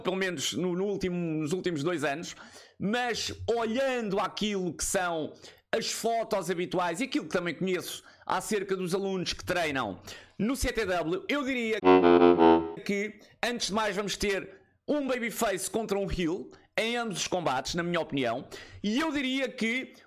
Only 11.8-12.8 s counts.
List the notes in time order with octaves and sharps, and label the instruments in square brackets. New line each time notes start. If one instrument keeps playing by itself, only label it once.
[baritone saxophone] F#2
F2
F2
E2